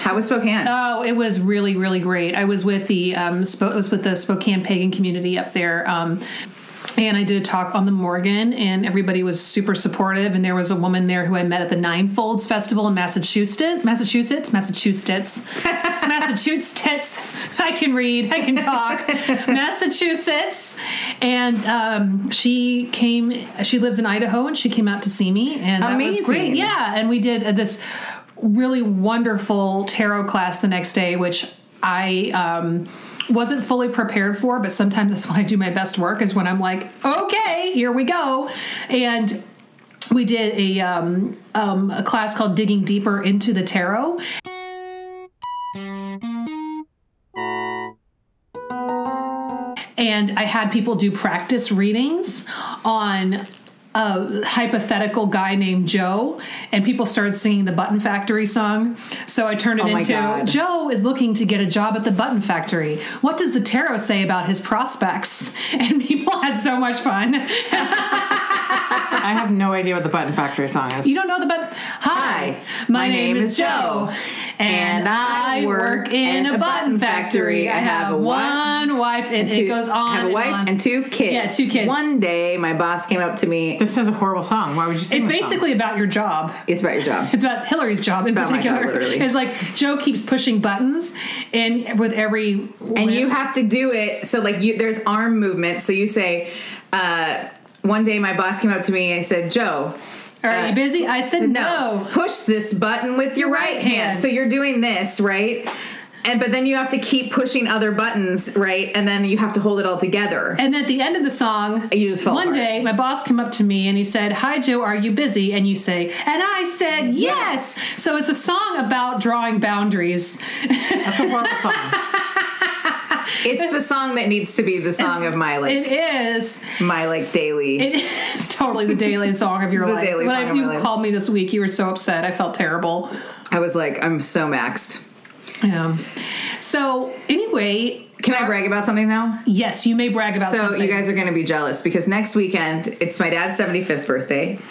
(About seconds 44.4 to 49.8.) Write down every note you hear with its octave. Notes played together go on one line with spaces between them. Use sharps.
F#4
B5
G3
A#3
D#4
A2 F#4 A#5 B5
B4
B3
A#5
C4
B3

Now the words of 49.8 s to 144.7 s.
and I had people do practice readings on a hypothetical guy named Joe, and people started singing the Button Factory song. So I turned it Oh into God. Joe is looking to get a job at the Button Factory. What does the tarot say about his prospects? And people had so much fun. I have no idea what the Button Factory song is. You don't know the button? Hi, my, name, is Joe, and I work in a button factory. I have one wife, and it Two- goes on. I have a wife on. and two kids. Yeah, two kids. One day, my boss came up to me. this is a horrible song. Why would you sing It's this song? basically about your job. It's about your job. It's about Hilary's job in about my particular. job, literally. It's like Joe keeps pushing buttons, and with every and you have to do it so like you there's arm movement so you say uh one day my boss came up to me and said joe Are uh, you busy? I said no. push this button with your right, right hand. hand. so you're doing this right and but then you have to keep pushing other buttons right and then you have to hold it all together And at the end of the song, You just fell one apart. day my boss came up to me and he said, "Hi Joe, are you busy?" And you say, and I said, "Yes." So it's a song about drawing boundaries. That's a horrible song. it's the song that needs to be the song of my like It is. my like daily It is totally the daily song of your The life. daily when song I- of you my life. called me this week, you were so upset. I felt terrible. i was like i'm so maxed Yeah. So anyway, Can I brag about something though? Yes, you may brag about so something. you guys are going to be jealous because next weekend it's my dad's 75th birthday.